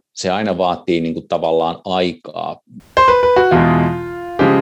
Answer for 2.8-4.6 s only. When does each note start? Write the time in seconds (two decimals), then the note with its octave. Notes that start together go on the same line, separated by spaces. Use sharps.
2.97 C5
3.08 B4
3.23 B4
3.36 F#4
3.51 E2 B2 G#3 F4
4.39 C#3 F3 G#3 G4